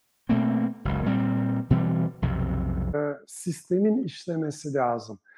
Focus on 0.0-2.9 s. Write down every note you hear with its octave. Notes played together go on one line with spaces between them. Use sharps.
B2 A3 A#3 C4
F#1 C#2
A#2 G3 C4
B2 E3 G3 C4
B1 F2 C3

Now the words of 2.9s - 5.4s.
sistemin işlemesi lazım.